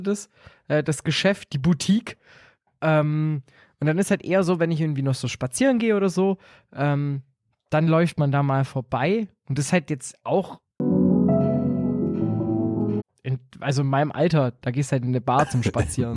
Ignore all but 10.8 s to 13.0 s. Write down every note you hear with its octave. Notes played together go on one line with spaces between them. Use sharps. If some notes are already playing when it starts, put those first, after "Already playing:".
Already playing: D3 F#3 B3
F#2
G#3
C#3 E5
B3
F#2
G#3
E3
A2
A2
A3
G#3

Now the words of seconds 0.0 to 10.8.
das, äh, das Geschäft, die Boutique. Ähm, und dann ist halt eher so, wenn ich irgendwie noch so spazieren gehe oder so, ähm, dann läuft man da mal vorbei. Und das ist halt jetzt auch,